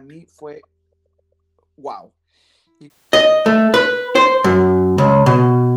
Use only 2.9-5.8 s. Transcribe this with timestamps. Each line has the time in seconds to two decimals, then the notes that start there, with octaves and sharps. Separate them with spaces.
3.13 D#5
3.46 A3
3.74 B4
4.15 C5
4.44 F#2
4.98 C#2
5.26 B2